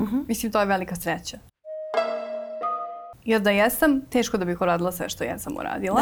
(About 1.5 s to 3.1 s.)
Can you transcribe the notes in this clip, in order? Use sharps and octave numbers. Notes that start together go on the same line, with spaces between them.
D#5
A#3 E5
B4 F5 D#6